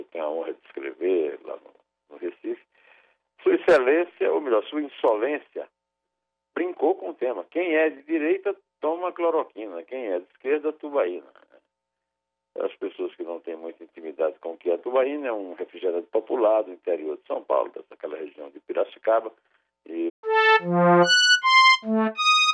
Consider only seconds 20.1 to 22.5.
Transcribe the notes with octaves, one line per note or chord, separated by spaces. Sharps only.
A4
F3
F#6
C6
A3
D#6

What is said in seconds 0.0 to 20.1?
tenho a honra de escrever lá no, no Recife, Sua Excelência, ou melhor, Sua Insolência, brincou com o tema. Quem é de direita toma cloroquina, quem é de esquerda, tubaína. As pessoas que não têm muita intimidade com o que é a tubaína, é um refrigerante popular do interior de São Paulo, daquela região de Piracicaba, e